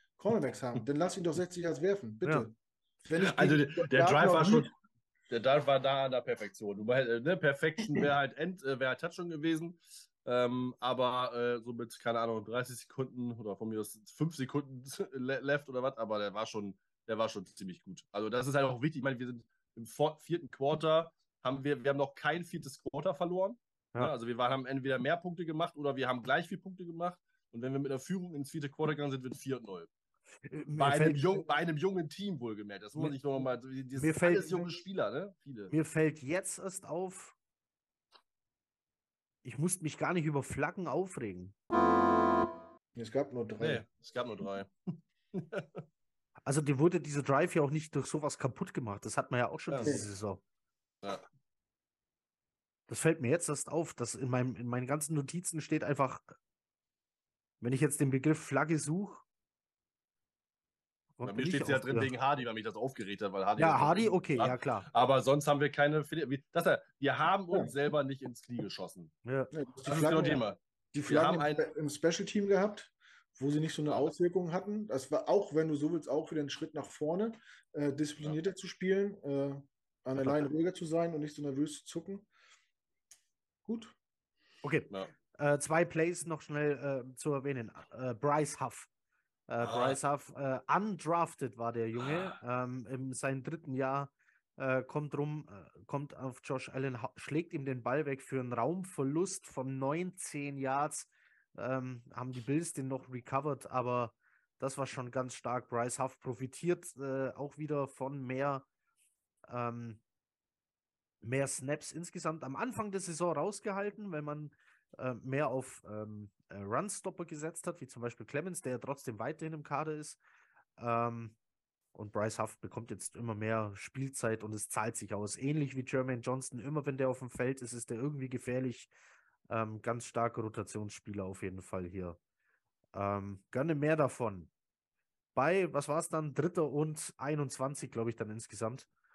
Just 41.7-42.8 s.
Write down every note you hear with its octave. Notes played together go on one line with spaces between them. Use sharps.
F2 A3 B3 E4 F4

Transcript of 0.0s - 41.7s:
Cornerbacks haben. Dann lass ihn doch 60 Yards werfen, bitte. Ja. Wenn ich Also der, der Drive war schon, der Drive war da an der Perfektion. Du, äh, ne, Perfection wäre halt End, äh, wäre halt Touchdown gewesen. Ähm, aber äh, so mit, keine Ahnung, 30 Sekunden oder von mir aus 5 Sekunden le- left oder was, aber der war schon, der war schon ziemlich gut. Also das ist halt auch wichtig. Ich meine, wir sind im vierten Quarter, haben wir, wir haben noch kein viertes Quarter verloren. Ja. Also wir waren, haben entweder mehr Punkte gemacht oder wir haben gleich viel Punkte gemacht. Und wenn wir mit einer Führung ins vierte Quarter gegangen sind, wird 4-0. Bei einem, fällt, jung, bei einem jungen Team wohlgemerkt. Das muss man Mir- sich noch mal. Das mir fällt- alles junge Spieler, ne? Viele. mir fällt jetzt erst auf, ich musste mich gar nicht über Flaggen aufregen.